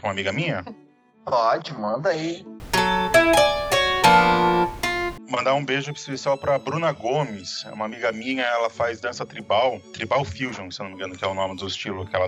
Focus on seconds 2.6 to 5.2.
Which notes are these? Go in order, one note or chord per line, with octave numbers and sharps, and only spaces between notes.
F#3 A4
E4
D5 G#5
F#4 C#5
F3 A#3 B3 D4
F4